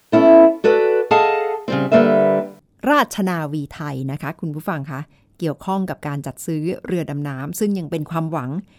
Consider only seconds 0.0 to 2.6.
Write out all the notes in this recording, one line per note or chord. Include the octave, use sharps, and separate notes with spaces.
B3 C#4 E4 A4
F#4 A4 B4 D5 F#5
G#4 A4 D#5 F5 F#5 A5
C#3 G3 C4
D3 G3 A#3 B4 E5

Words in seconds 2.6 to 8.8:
ราชนาวีไทยนะคะ คุณผู้ฟังคะเกี่ยวข้องกับการจัดซื้อเรือดำน้ำซึ่งยังเป็นความหวัง